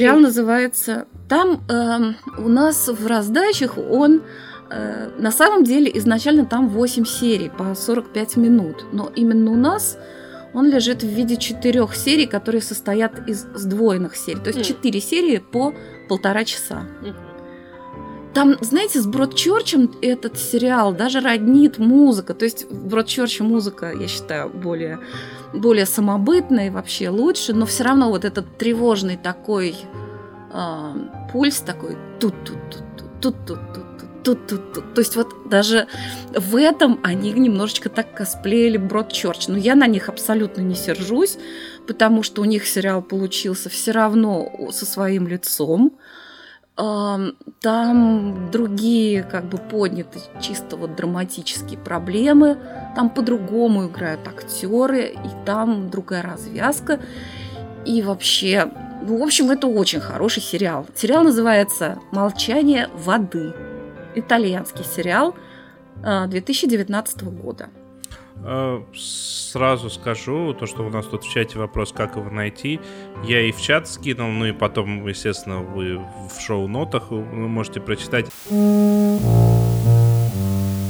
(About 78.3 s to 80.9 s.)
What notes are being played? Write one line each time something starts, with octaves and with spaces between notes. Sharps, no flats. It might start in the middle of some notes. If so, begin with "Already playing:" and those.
G#3
A#1
A#2
G2